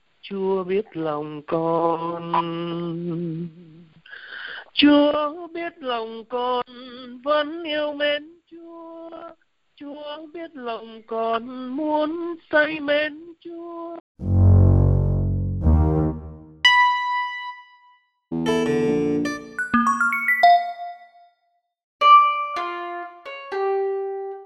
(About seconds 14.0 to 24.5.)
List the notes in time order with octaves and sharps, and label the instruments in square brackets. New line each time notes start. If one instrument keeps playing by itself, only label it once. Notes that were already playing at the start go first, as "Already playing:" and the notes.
[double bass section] F#1
D#2
[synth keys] B5
[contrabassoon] E2
[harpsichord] E4 A4
D3
[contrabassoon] A#1
[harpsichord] D5
[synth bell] F#6
A#3
C#6
F6
C#7
B6
F5
[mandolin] D5
F4
C#5
G4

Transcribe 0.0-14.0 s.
chúa biết lòng con chúa biết lòng con vẫn yêu mến chúa. Chúa biết lòng con muốn say mến chúa.